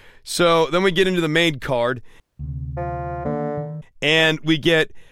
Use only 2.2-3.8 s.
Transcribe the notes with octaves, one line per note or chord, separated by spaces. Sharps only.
D2 C3
F3
D3 D#3 A#3
D#3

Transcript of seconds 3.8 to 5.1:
and we get